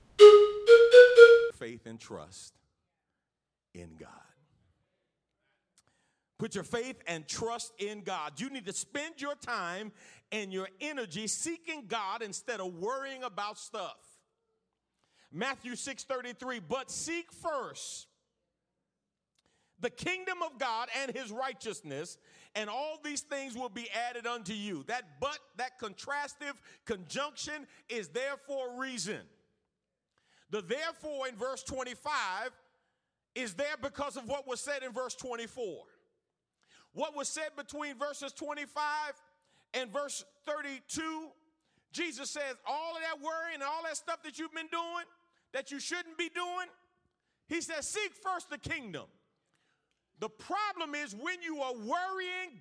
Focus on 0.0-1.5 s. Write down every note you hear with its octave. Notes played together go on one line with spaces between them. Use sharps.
G#4
A#4
B4
A#4